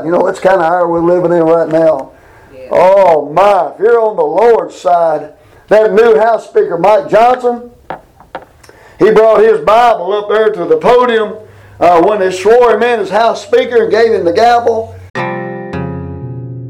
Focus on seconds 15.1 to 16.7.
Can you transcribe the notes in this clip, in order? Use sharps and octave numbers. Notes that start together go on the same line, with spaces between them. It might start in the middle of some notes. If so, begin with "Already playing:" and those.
C3 F3 G3 A6 A#6
F2 C#3
B2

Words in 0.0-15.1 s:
You know, that's kind of how we're living in right now. Yeah. Oh my, if you're on the Lord's side, that new House Speaker, Mike Johnson, he brought his Bible up there to the podium uh, when they swore him in as House Speaker and gave him the gavel.